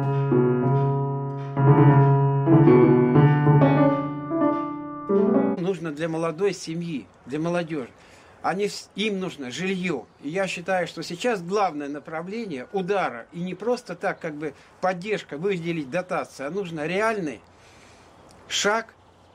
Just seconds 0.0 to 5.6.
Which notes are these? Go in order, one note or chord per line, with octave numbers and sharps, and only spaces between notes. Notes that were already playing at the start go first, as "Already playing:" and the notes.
Already playing: C#3
B2
C#3
C#3
D3
D3
C#3
E3
D3
B2
B2
D3
D3
C#4
D4
E4
D4
G3
A3
B3
C#4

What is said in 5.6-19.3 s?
нужно для молодой семьи, для молодежи? Они, им нужно жилье. И я считаю, что сейчас главное направление удара, и не просто так, как бы поддержка, выделить дотации, а нужно реальный шаг